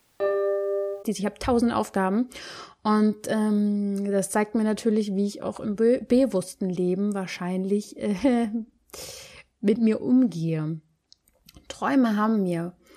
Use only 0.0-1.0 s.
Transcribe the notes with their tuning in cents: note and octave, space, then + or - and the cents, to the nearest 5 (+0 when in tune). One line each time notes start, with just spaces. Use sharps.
G4 +20 D5 +25